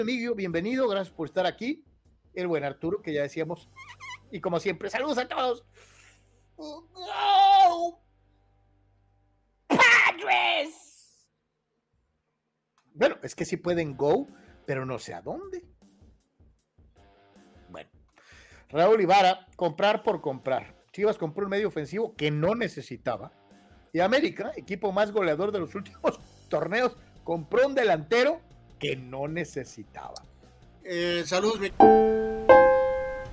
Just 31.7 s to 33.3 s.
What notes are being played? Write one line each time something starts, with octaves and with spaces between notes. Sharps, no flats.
A3 G5
C5 G#5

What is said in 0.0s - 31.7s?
Emilio, bienvenido, gracias por estar aquí. El buen Arturo, que ya decíamos, y como siempre, saludos a todos. ¡Padres! Bueno, es que sí pueden go, pero no sé a dónde. Raúl Ibarra, comprar por comprar. Chivas compró un medio ofensivo que no necesitaba. Y América, equipo más goleador de los últimos torneos, compró un delantero que no necesitaba. Eh, saludos, mi